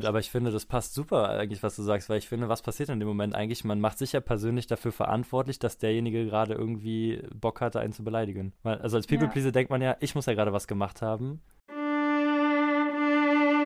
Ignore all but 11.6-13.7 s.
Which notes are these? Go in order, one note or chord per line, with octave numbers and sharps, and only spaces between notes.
D4
D4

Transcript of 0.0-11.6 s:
aber ich finde, das passt super eigentlich, was du sagst, weil ich finde, was passiert in dem Moment eigentlich? Man macht sich ja persönlich dafür verantwortlich, dass derjenige gerade irgendwie Bock hatte, einen zu beleidigen. Also als People Ja. Denkt man ja, ich muss ja gerade was gemacht haben,